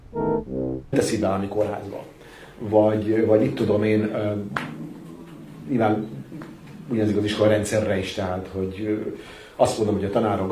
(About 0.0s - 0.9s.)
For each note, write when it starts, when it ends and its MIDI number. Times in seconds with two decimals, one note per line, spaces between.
0.15 0.36 33
0.15 0.36 51
0.15 0.36 57
0.15 0.36 59
0.15 0.36 70
0.48 0.74 36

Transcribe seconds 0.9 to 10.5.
teszi be a kórházba. Vagy, vagy itt tudom én, nyilván ugyanaz az iskola rendszerre is, tehát, hogy azt mondom, hogy a tanárok,